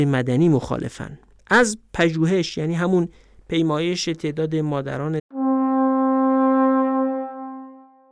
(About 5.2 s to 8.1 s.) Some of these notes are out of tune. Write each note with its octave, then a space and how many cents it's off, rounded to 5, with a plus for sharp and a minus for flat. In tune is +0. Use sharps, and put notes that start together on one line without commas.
C4 +15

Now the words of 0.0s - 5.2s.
مدنی مخالفن؟ از پژوهش یعنی همون پیمایش تعداد مادران